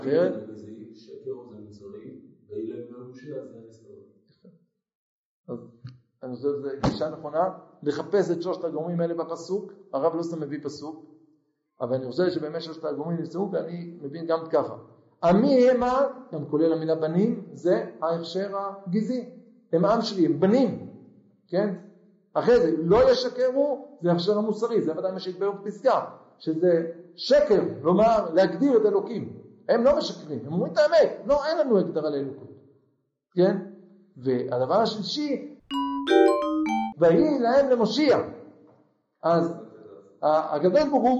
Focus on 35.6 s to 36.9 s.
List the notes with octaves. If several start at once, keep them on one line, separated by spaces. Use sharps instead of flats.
C#4 B5
E4 F#4 G4 A#4 D5 G5
D5 C6
D#4
A3 G5